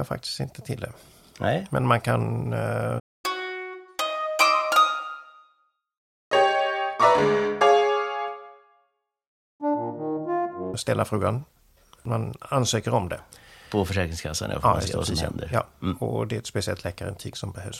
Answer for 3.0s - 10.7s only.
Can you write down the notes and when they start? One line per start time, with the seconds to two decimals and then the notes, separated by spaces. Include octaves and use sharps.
3.25 F#4
3.99 D#5
4.39 D#5 C6 D6 E6
4.72 D#6 F6
6.31 G4 C#5 D#5
7.00 B4 D5 E5 A#5 C#6 D6
7.15 D2 G#3
7.61 G#4 C#5 F5 D6
9.62 D4
9.74 A#2
9.96 D#3
10.26 F4
10.54 F#2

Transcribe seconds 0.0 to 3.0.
jag faktiskt inte till det. Nej. Men man kan eh,